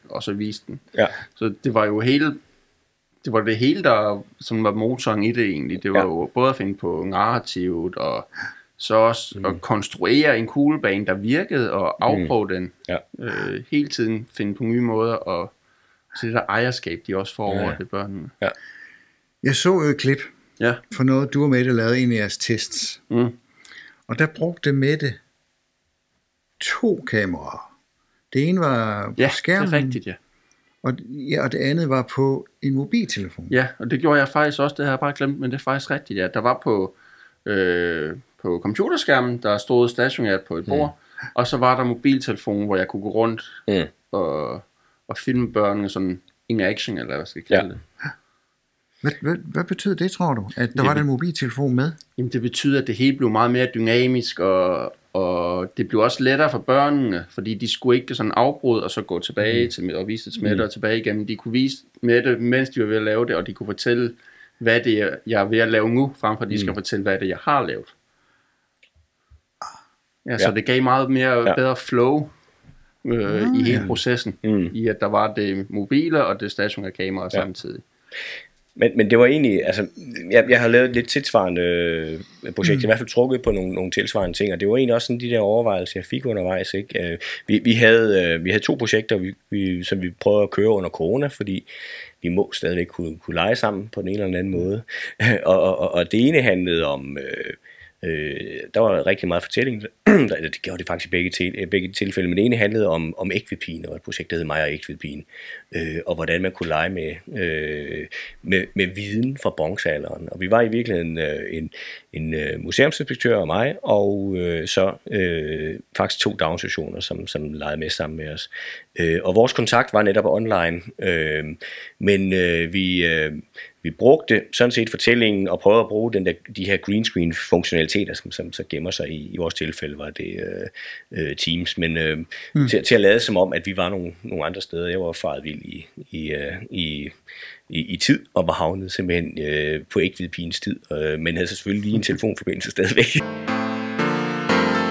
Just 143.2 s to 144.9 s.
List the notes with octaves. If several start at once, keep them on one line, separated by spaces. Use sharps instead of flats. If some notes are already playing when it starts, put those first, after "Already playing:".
Already playing: G2 D#3 A3 C5
A2 A3 C4
D3 F3 A#3
G2 F3 A3 C4 A#4
A4